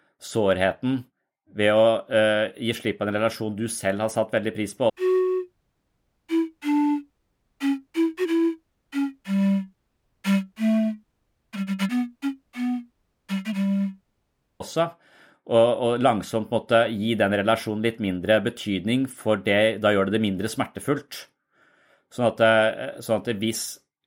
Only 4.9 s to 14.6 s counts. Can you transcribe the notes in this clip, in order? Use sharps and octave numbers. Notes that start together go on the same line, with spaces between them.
F#4
E4
D4
C#4
E4
F#4
E4
C#4
G3
G3
A3
A3
G3
G3
G3
B3
C#4
B3
G3
A3
G3